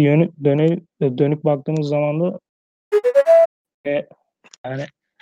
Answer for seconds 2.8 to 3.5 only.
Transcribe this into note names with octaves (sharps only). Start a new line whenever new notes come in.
G#4
B4
C#5
E5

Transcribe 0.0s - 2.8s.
yönü, döne, dönüp baktığımız zaman da